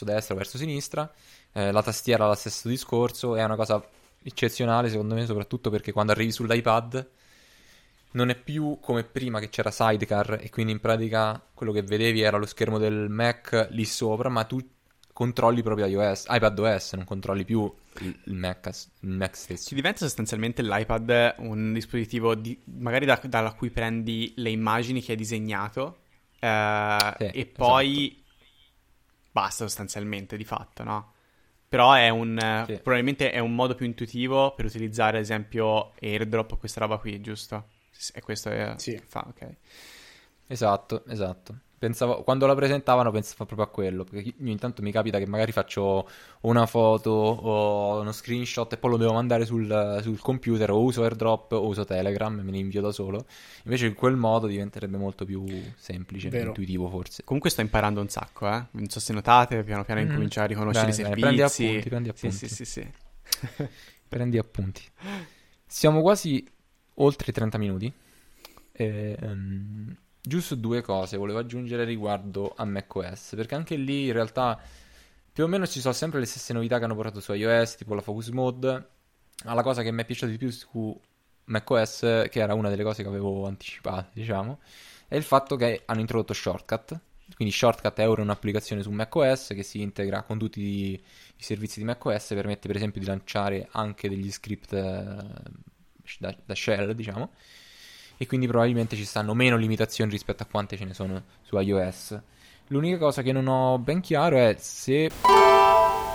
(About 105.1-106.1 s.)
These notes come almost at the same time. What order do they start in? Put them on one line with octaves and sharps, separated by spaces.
B5 G4 A4 E5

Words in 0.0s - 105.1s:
destra o verso sinistra. Eh, la tastiera lo stesso discorso, è una cosa eccezionale secondo me, soprattutto perché quando arrivi sull'iPad non è più come prima che c'era Sidecar e quindi in pratica quello che vedevi era lo schermo del Mac lì sopra, ma tu controlli proprio iOS, iPadOS, non controlli più il, Mac, il Mac stesso. Si diventa sostanzialmente l'iPad un dispositivo di, magari da, da, cui prendi le immagini che hai disegnato eh, sì, e poi esatto. basta sostanzialmente di fatto, no? Però è un, sì. probabilmente è un modo più intuitivo per utilizzare ad esempio AirDrop questa roba qui, giusto? E questo è... Sì. Fa, ok. Esatto, esatto. Pensavo, quando la presentavano pensavo proprio a quello, perché io intanto mi capita che magari faccio una foto o uno screenshot e poi lo devo mandare sul, sul computer o uso AirDrop o uso Telegram e me li invio da solo. Invece in quel modo diventerebbe molto più semplice, più intuitivo forse. Comunque sto imparando un sacco, eh. Non so se notate, piano piano mm. incominciare a riconoscere bene, i servizi. Prendi appunti, prendi appunti. Sì, sì, sì, sì. prendi appunti. Siamo quasi oltre i 30 minuti. E, um, Giusto due cose volevo aggiungere riguardo a macOS, perché anche lì in realtà più o meno ci sono sempre le stesse novità che hanno portato su iOS, tipo la focus mode. Ma la cosa che mi è piaciuta di più su macOS, che era una delle cose che avevo anticipato, diciamo, è il fatto che hanno introdotto Shortcut. Quindi Shortcut è ora un'applicazione su macOS che si integra con tutti i, servizi di macOS, permette per esempio di lanciare anche degli script eh, da, da shell, diciamo e quindi probabilmente ci stanno meno limitazioni rispetto a quante ce ne sono su iOS. L'unica cosa che non ho ben chiaro è se